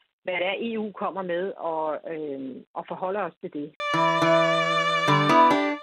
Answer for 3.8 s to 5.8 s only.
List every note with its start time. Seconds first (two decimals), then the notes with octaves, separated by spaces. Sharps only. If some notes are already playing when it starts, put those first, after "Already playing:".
Already playing: D5
3.94 E3
4.22 E3
5.08 D3 G3
5.29 B3 E4
5.50 D4 G4